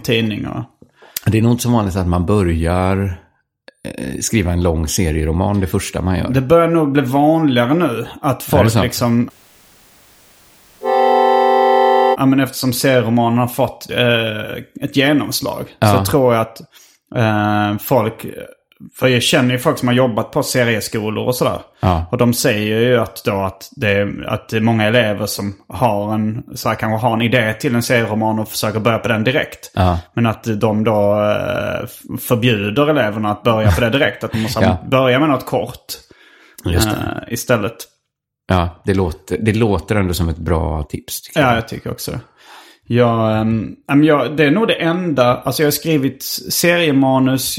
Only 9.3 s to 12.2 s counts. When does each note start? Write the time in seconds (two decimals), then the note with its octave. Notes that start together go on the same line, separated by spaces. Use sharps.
10.84 B3 G4 A4 C5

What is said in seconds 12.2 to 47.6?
ja men eftersom serieromanen har fått eh, ett genomslag. Ja. Så tror jag att eh, folk, för jag känner ju folk som har jobbat på serieskolor och sådär. Ja. Och de säger ju att, då att, det, att det är många elever som har en, så här, kanske har en idé till en serieroman och försöker börja på den direkt. Ja. Men att de då eh, förbjuder eleverna att börja på det direkt. Att de måste Ja. börja med något kort eh, istället. Ja, det låter, det låter ändå som ett bra tips. Ja, jag tycker också det. Jag, ja, men jag, det är nog det enda. Alltså jag har skrivit seriemanus,